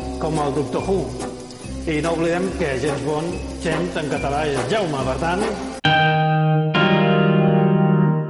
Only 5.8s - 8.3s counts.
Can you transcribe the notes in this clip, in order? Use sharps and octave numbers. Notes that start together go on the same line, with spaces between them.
D#3 G5
D#3 F#3 G3 A#3 F4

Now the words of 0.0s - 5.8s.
com el Doctor Who. I no oblidem que James Bond, James en català és Jaume, per tant...